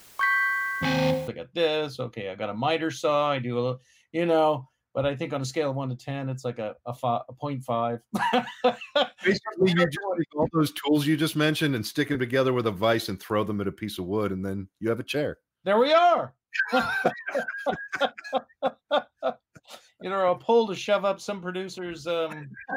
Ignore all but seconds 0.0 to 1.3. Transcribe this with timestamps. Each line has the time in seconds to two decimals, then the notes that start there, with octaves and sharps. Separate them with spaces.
0.19 C#6 G6 B6
0.82 D#2 C4 G#5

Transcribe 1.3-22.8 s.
I got this. Okay, I got a miter saw. I do a little, you know, but I think on a scale of one to ten, it's like a a, fi- a point five. Basically, you just take all those tools you just mentioned and stick them together with a vise and throw them at a piece of wood, and then you have a chair. there we are. you know, a pole to shove up some producer's um,